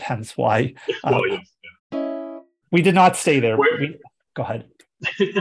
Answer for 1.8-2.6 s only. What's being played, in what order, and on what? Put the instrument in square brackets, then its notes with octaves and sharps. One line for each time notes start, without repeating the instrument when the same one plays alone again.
[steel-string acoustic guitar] C#4 E4 D#5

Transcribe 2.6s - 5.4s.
we did not stay there. We, go ahead.